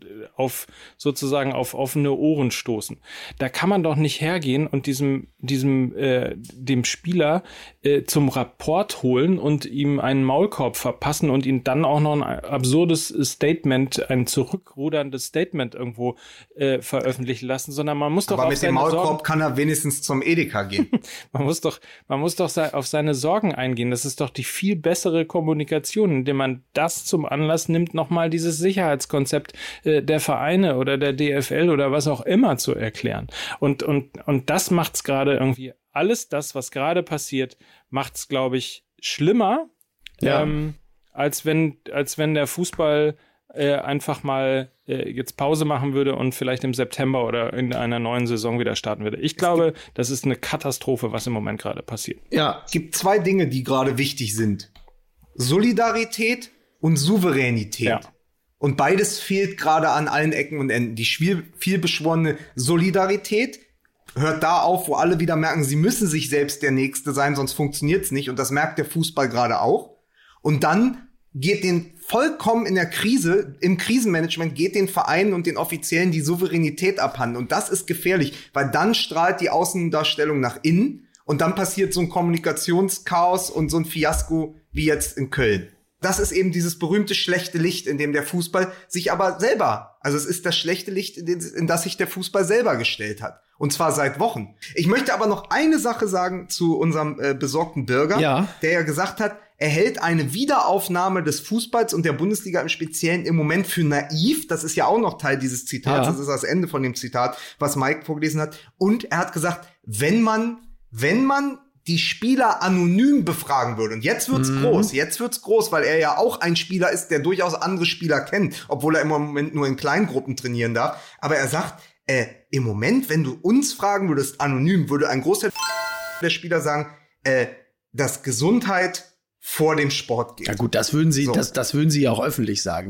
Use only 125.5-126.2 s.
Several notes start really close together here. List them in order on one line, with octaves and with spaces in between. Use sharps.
A5 C6 F6 G6 E5